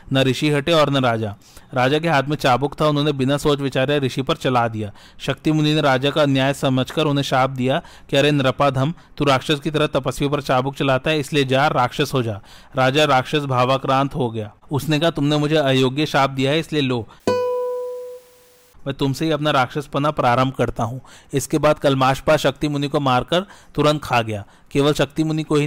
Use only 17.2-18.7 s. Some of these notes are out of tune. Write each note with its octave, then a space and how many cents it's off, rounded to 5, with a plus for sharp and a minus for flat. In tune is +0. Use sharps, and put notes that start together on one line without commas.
B4 +10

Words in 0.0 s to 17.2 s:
न ऋषि हटे और न राजा। राजा के हाथ में चाबुक था, उन्होंने बिना सोच विचारे ऋषि पर चला दिया। शक्ति मुनि ने राजा का अन्याय समझकर उन्हें शाप दिया कि अरे नृपाधम तू राक्षस की तरह तपस्वी पर चाबुक चलाता है, इसलिए जा, राक्षस हो जा। राजा राक्षस भावाक्रांत हो गया। उसने कहा, तुमने मुझे अयोग्य शाप दिया है, इसलिए लो,